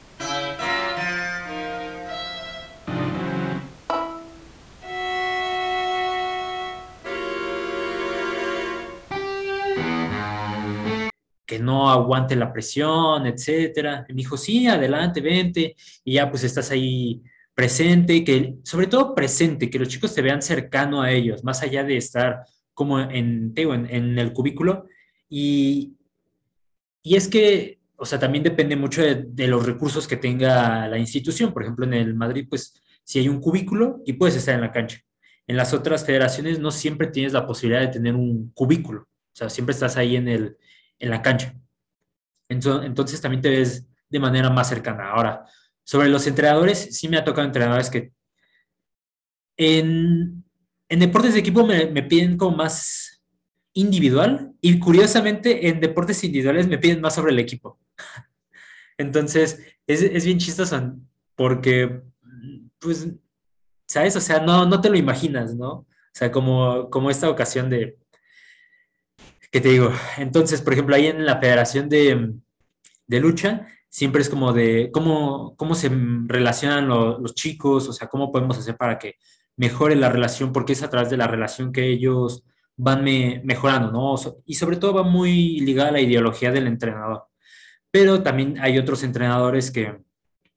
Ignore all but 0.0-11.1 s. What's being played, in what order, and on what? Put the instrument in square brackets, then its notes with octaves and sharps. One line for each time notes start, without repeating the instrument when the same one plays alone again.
[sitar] C#3 E4 [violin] G6
[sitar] F#2 A#3 E5 [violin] F4 B6
[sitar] F3 [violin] A6
[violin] D#4 A#4
E5
[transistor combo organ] G#2 C3 F3 D4 D#4
C#3 E3 F#3 C4
[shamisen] E4
[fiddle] F#4 E5
[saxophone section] F#3 A#3 E4 F4 G4 C#5
[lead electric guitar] G4
E3 B3
G#2
A3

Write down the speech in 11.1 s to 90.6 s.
que no aguante la presión, etcétera? Y me dijo, sí, adelante, vente, y ya pues estás ahí presente, que sobre todo presente, que los chicos te vean cercano a ellos, más allá de estar como en, en, en el cubículo. Y, y es que, o sea, también depende mucho de, los recursos que tenga la institución. Por ejemplo, en el Madrid, pues, si hay un cubículo y puedes estar en la cancha. En las otras federaciones no siempre tienes la posibilidad de tener un cubículo. O sea, siempre estás ahí en, el, en la cancha. Entonces, entonces también te ves de manera más cercana. Ahora, sobre los entrenadores, sí me ha tocado entrenadores que en, en deportes de equipo me, me piden como más individual y curiosamente en deportes individuales me piden más sobre el equipo. Entonces, es, es bien chistoso porque, pues, ¿sabes? O sea, no, no te lo imaginas, ¿no? O sea, como, como esta ocasión de, ¿qué te digo? Entonces, por ejemplo, ahí en la Federación de, de Lucha, siempre es como de cómo, cómo se relacionan los chicos, o sea, cómo podemos hacer para que mejore la relación, porque es a través de la relación que ellos van mejorando, ¿no? Y sobre todo va muy ligada a la ideología del entrenador. Pero también hay otros entrenadores que